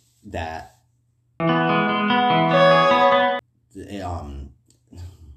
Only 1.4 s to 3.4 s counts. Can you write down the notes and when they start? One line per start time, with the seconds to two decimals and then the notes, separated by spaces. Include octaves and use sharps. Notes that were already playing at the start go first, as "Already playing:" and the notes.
Already playing: E3
1.49 B3
1.69 G#3
1.89 G#3
2.10 B3
2.30 E3
2.51 B3 C#5
2.71 G#4
2.91 B3
3.12 B3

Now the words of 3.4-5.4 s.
um